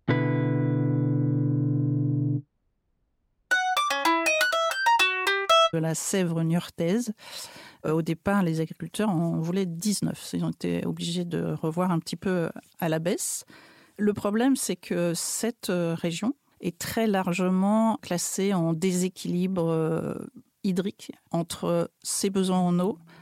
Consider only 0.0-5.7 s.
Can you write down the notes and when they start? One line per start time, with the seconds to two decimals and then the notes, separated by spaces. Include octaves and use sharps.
0.09 B2 D3 E4 B4
3.51 F#5
3.77 D6
3.90 C#4
4.05 E4
4.26 D#5
4.41 F#6
4.52 E5
4.71 G6
4.86 A#5
4.99 F#4
5.27 G4
5.49 E5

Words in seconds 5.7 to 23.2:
la Sèvre niortaise. Au départ, les agriculteurs en voulaient 19. Ils ont été obligés de revoir un petit peu à la baisse. Le problème, c'est que cette région, est très largement classée en déséquilibre euh, hydrique entre ses besoins en eau